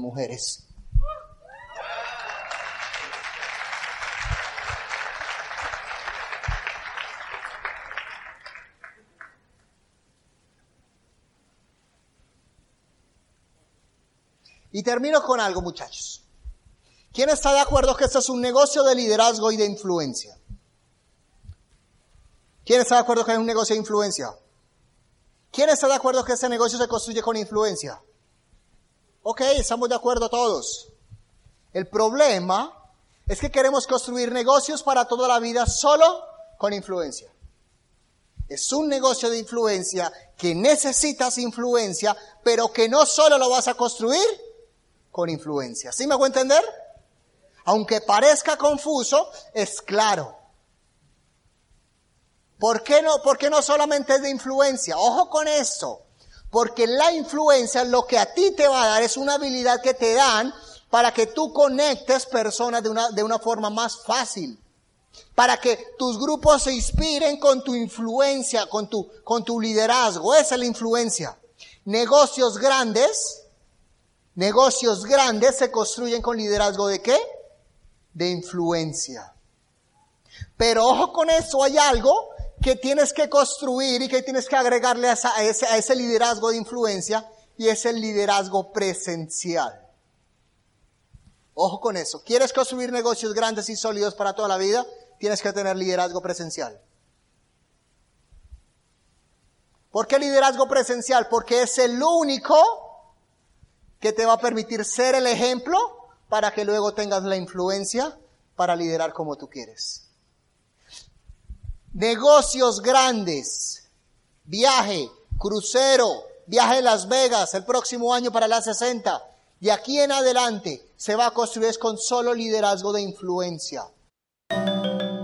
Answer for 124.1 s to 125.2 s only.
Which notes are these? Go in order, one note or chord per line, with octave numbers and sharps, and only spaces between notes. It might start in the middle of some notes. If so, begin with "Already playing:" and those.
B1 B2 G3 B3 E5
D5
C5
D5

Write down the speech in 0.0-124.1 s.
mujeres. Y termino con algo, muchachos. ¿Quién está de acuerdo que esto es un negocio de liderazgo y de influencia? ¿Quién está de acuerdo que es un negocio de influencia? ¿Quién está de acuerdo que este negocio se construye con influencia? Ok, estamos de acuerdo todos. El problema es que queremos construir negocios para toda la vida solo con influencia. Es un negocio de influencia que necesitas influencia, pero que no solo lo vas a construir con influencia. ¿Sí me hago entender? Aunque parezca confuso, es claro. ¿Por qué no, por qué no solamente es de influencia? Ojo con esto. Porque la influencia lo que a ti te va a dar es una habilidad que te dan para que tú conectes personas de una, de una forma más fácil. Para que tus grupos se inspiren con tu influencia, con tu, con tu liderazgo. Esa es la influencia. Negocios grandes, negocios grandes se construyen con liderazgo de qué? De influencia. Pero ojo con eso, hay algo que tienes que construir y que tienes que agregarle a, ese, a ese liderazgo de influencia y es el liderazgo presencial. Ojo con eso. ¿Quieres construir negocios grandes y sólidos para toda la vida? Tienes que tener liderazgo presencial. ¿Por qué liderazgo presencial? Porque es el único que te va a permitir ser el ejemplo para que luego tengas la influencia para liderar como tú quieres. Negocios grandes, viaje, crucero, viaje a Las Vegas el próximo año para la 60. De aquí en adelante se va a construir con solo liderazgo de influencia.